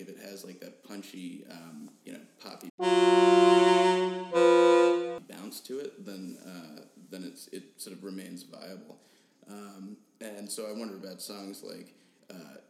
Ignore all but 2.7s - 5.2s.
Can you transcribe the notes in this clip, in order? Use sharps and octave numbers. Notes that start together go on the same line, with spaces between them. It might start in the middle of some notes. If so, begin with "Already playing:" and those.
F#3 F4
F3 B4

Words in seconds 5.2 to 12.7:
bounce to it then uh, then it's it sort of remains viable. Um, and so I wonder about songs like uh,